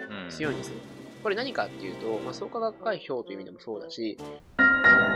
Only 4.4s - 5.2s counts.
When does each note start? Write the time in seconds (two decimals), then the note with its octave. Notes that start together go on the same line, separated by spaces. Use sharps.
4.59 C4 F6 A#6
4.84 F6 A#6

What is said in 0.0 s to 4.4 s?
強いんですよ。うん、これ何かっていうと、まあ、創価学会票という意味でもそうだし、